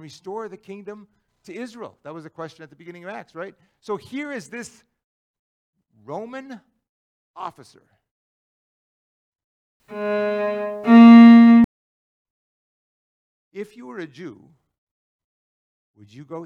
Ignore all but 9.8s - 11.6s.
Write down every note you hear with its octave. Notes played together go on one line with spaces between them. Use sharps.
G#3
A#3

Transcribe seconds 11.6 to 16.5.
If you were a Jew, would you go